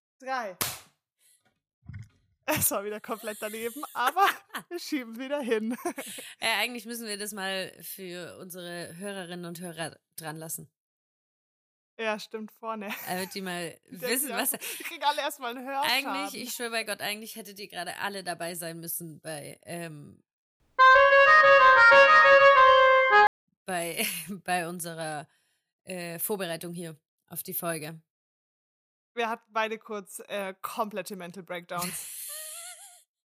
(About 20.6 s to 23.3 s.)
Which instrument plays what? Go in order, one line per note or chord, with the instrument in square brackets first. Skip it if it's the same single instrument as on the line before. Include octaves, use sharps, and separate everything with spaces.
[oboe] C5
C#5
C#5
D#5
C#5
C5
A#4
C#5
D#5
C#5
C#5
C5
G#4